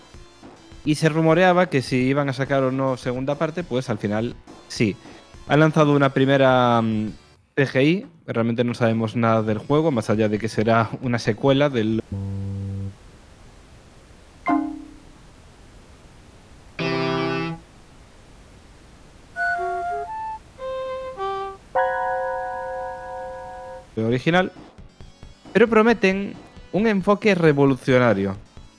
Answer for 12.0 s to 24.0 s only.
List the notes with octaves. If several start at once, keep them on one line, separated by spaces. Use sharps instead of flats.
G2
C#4 D#4 F5 C6 C7
C3 E3
F5 F#6
F#4
G#4
A5
C5
G4
C5 F#5 A#5 B5 F#6 G#6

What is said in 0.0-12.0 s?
y se rumoreaba que si iban a sacar o no segunda parte, pues al final sí. Han lanzado una primera mm, CGI, realmente no sabemos nada del juego, más allá de que será una secuela del